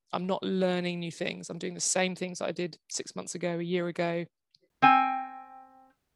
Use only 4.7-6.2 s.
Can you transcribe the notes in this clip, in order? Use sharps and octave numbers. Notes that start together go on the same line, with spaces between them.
C4 G5 G#5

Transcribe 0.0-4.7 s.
I'm not learning new things. I'm doing the same things i did six months ago a year ago.